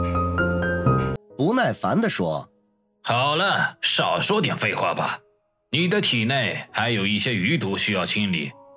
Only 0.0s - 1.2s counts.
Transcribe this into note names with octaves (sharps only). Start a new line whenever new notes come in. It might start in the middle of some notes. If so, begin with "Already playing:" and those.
Already playing: F2 D#6
D#6
F3 F6
G6
C2 D#6